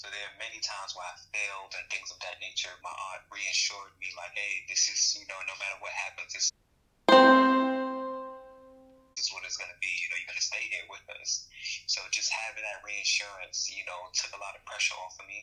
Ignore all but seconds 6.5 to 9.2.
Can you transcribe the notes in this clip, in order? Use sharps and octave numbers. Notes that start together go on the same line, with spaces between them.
C4 C5